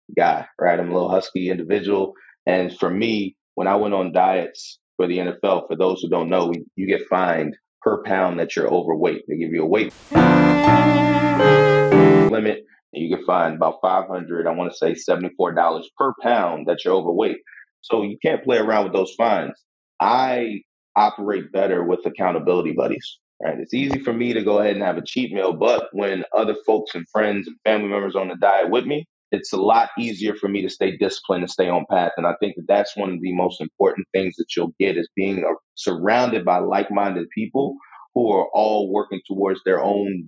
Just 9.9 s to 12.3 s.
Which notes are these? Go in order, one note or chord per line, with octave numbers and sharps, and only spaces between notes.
D2 F3 B3 D4
B1 A5
D3 G#4 C5
D3 E3 G#3 G4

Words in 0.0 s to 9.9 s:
guy, right? I'm a little husky individual. And for me, when I went on diets for the NFL, for those who don't know, you get fined per pound that you're overweight. They give you a weight